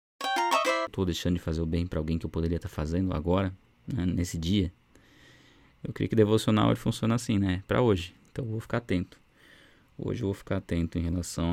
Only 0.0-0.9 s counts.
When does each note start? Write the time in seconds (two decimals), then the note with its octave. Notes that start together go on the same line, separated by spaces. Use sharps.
0.21 C#5 G5
0.36 F4 A#5
0.51 D#5 E5 A#5 C#6
0.65 E4 C5 D5 E5